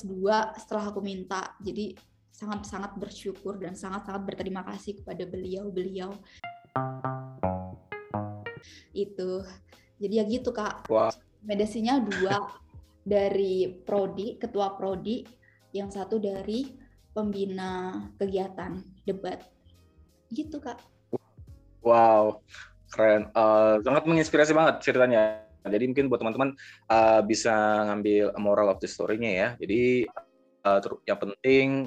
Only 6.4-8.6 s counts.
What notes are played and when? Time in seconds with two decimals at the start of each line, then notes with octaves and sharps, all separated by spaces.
6.44 F5
6.76 C3
7.04 C3
7.43 F#2
7.92 G#4
8.14 G#2
8.46 A#4